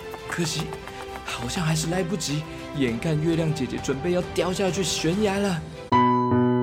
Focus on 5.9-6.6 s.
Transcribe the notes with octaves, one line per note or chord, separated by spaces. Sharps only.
B2 B5
B2